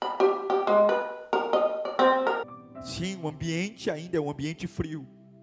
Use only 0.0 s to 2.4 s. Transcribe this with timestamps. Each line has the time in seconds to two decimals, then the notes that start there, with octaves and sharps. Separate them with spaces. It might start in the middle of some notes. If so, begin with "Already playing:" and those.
0.02 B5
0.20 G4
0.50 G4
0.67 G#3
0.89 B4
1.33 A#4
1.53 D#5
1.85 D5
1.99 C4
2.27 A#4